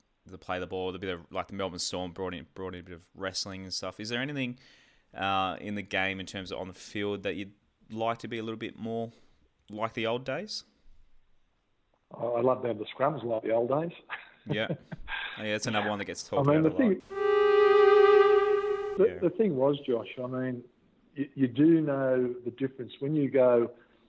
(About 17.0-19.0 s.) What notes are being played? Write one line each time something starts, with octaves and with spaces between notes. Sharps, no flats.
G4 G#4